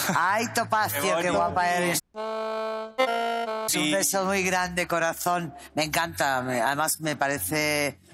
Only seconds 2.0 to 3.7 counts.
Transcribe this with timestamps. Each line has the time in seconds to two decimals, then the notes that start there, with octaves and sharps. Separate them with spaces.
2.16 A3
2.99 C4
3.07 A#3
3.47 A3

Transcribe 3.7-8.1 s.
Sí. Un beso muy grande, corazón. Me encanta. me- además, me parece